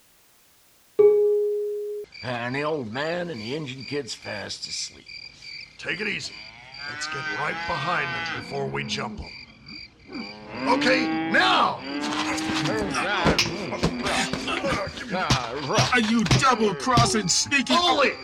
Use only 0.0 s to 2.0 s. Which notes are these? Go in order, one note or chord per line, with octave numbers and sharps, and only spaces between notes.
G#4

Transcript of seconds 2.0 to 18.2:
and the old man and the engine kid's fast asleep. Take it easy. Let's get right behind them before we jump them. Okay, now! Are you double crossing sneaky? Polly!